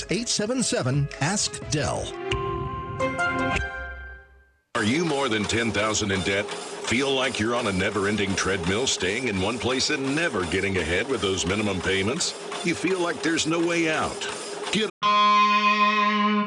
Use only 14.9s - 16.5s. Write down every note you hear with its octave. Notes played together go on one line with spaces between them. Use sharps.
G#3